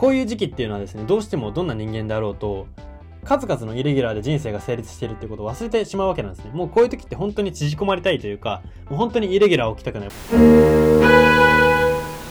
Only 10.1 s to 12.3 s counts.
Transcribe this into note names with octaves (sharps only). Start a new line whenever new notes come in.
D#2 A#3
B4 G#5